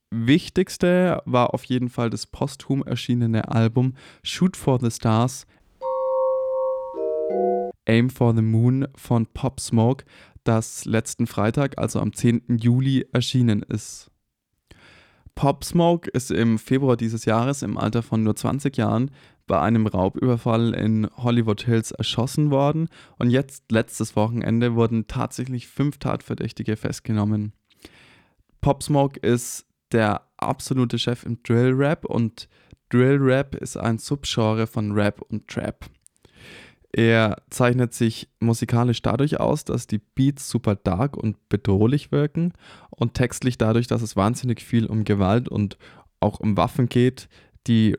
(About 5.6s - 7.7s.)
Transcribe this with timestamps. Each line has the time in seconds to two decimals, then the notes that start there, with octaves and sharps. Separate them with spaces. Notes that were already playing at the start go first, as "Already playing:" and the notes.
5.81 C5 A#5 C6 C#6
6.94 E4 G4 A#4 D#5
7.30 G3 F#4 B4 F5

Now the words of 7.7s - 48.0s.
Aim for the Moon von Pop Smoke, das letzten Freitag, also am 10. Juli, erschienen ist. Pop Smoke ist im Februar dieses Jahres im Alter von nur 20 Jahren bei einem Raubüberfall in Hollywood Hills erschossen worden und jetzt letztes Wochenende wurden tatsächlich fünf Tatverdächtige festgenommen. Pop Smoke ist der absolute Chef im Drill Rap und Drill Rap ist ein Subgenre von Rap und Trap. Er zeichnet sich musikalisch dadurch aus, dass die Beats super dark und bedrohlich wirken und textlich dadurch, dass es wahnsinnig viel um Gewalt und auch um Waffen geht. Die